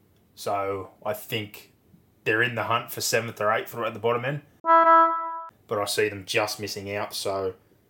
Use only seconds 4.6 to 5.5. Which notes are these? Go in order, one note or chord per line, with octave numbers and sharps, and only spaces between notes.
E4
E4